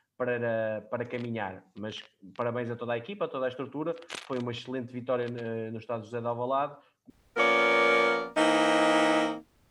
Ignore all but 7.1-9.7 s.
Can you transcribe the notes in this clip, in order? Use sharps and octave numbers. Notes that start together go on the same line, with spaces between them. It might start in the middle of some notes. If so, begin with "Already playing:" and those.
F3 A#3 B3 C#4 A#4 D5
E3 A#3 C4 D#4